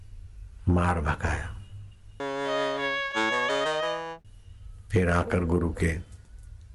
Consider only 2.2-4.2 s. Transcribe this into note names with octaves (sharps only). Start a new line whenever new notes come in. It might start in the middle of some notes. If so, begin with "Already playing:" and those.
Already playing: C#3
D#5
C#5
A2 C#5
B2
C#3 D#5
D#3
E3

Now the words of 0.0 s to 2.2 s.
मार भगाया।